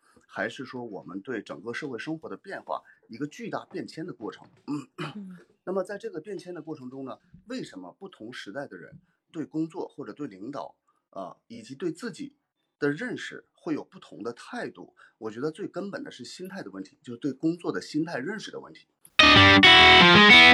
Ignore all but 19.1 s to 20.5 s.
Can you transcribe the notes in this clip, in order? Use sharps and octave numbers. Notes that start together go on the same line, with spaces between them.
D4 D#5
G3 D4
E4 F#4
F3
G#3
B3 E4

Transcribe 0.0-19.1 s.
还是说我们对整个社会生活的变化一个巨大变迁的过程。那么在这个变迁的过程中呢，为什么不同时代的人对工作或者对领导啊，以及对自己的认识会有不同的态度？我觉得最根本的是心态的问题，就是对工作的心态认识的问题。